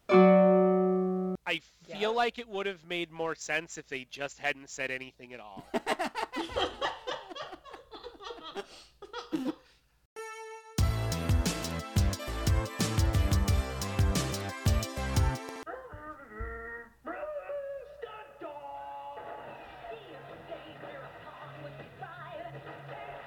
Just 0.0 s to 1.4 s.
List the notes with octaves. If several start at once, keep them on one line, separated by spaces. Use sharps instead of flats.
F#3 F#4 D5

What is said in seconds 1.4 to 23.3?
I feel Yeah. like it would have made more sense if they just hadn't said anything at all.